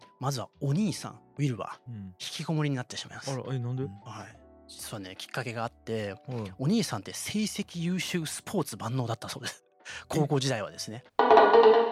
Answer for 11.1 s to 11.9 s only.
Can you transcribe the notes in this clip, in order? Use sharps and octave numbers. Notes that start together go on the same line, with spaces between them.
B3
A3
G#3
A#3
A3
A#3